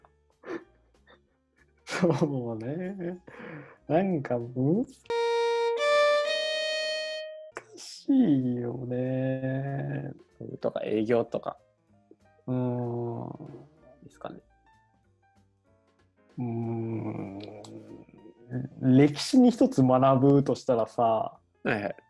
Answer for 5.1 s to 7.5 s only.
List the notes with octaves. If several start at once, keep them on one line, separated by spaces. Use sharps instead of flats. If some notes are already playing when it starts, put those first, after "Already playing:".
Already playing: A#4
D5
D#5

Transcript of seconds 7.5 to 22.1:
しいよね。とか営業とかうーん。うですかね。ーん。歴史に一つ学ぶとしたらさ、はいはい。